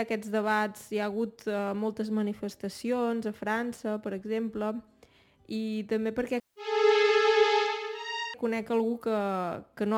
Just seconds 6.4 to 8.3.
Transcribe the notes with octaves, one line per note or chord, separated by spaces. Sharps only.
G#4 A4
A#5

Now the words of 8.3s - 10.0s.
conec algú que, que no